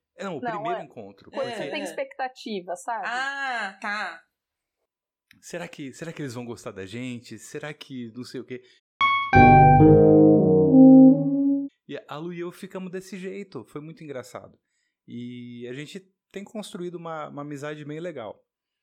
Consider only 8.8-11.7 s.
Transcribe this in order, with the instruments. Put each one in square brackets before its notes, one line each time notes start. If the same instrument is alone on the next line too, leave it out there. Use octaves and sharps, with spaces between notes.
[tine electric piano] C#6
[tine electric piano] G1 G5 [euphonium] B2
[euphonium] G#2 [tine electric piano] D#3
[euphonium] F#2
C4
C#4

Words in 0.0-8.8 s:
É, não, o não, primeiro é, encontro. Quando porque... você tem expectativa, sabe? Ah, tá. Será que, será que eles vão gostar da gente? Será que não sei o quê?